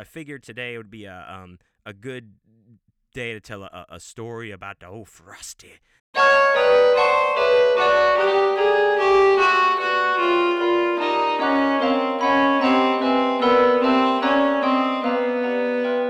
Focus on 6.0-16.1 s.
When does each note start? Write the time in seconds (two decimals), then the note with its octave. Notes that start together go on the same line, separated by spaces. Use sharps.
6.15 C#5 D#5 F#5 A5 C#6 F6
6.56 B4 D5 G5 A#5 D#6
6.96 C5 D5 F#5 A5 C#6
7.36 G#4 B4 C#5 E5 A5 D6
7.77 F#4 D5 F#5 A5 D6
8.17 G4 F#5 A#5 D#6 F#6
8.58 G#4 A4 D5 G5 A#5
8.98 G4 E5 G#5 C#6
9.38 F#4 E5 A5 C6 E6 G6
9.78 F#4 B4 D5 F#5
10.18 F4 G#4 C#5 E5 G5 C6
10.59 F4 A#4 D5 F#5 B5
10.99 D#4 G4 A#4 D5 F#5 A5
11.40 C#4 D#5 F#5 A#5 D6 F#6
11.80 C4 A#4 C#5 F5 A#5
12.21 C#4 D#5 F#5 B5
12.61 C4 G4 C5 D#5 F#5 A#5
13.01 C4 B4 E5 G#5
13.41 B3 A#4 D5 F#5 B5 E6
13.82 C4 G4 C5 E5 A5
14.22 C#4 D5 F#5 A#5 D6 F#6
14.63 C4 D#5 G5 C6 D#6
15.03 B3 C5 F5 A#5 D6 F6
15.43 G4 B4 D5 F#5 A#5
15.84 B4 E5 G5 C6 F6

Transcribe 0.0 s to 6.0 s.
figured today would be a um a good day to tell a, a story about the old frosty